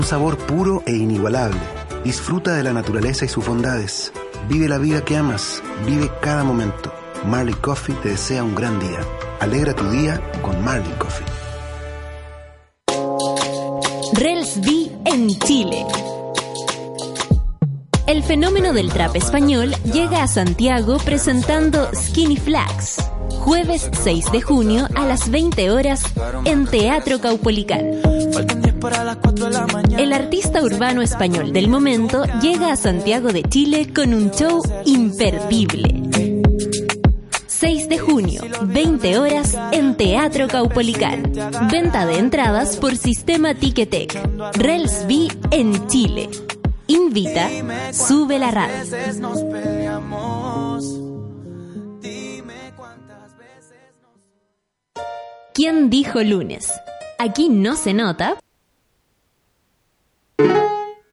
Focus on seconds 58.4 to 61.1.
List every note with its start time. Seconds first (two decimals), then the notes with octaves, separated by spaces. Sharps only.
60.39 D3
60.44 F#3
60.49 F#4
60.55 G#4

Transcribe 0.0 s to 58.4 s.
sabor puro e inigualable. Disfruta de la naturaleza y sus bondades. Vive la vida que amas. Vive cada momento. Marley Coffee te desea un gran día. Alegra tu día con Marley Coffee. Rels B en Chile. El fenómeno del trap español llega a Santiago presentando Skinny Flags. Jueves 6 de junio a las 20 horas en Teatro Caupolicán. El artista urbano español del momento llega a Santiago de Chile con un show imperdible. 6 de junio, 20 horas en Teatro Caupolicán. Venta de entradas por sistema Ticketek. Rels B en Chile. Invita, sube la radio. veces nos peleamos. Dime cuántas veces nos... ¿Quién dijo lunes? Aquí no se nota